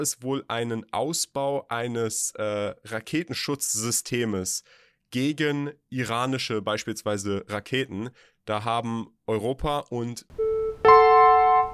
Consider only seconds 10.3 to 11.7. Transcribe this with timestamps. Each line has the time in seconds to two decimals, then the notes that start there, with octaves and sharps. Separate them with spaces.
10.38 A4
10.85 A4 F#5 C6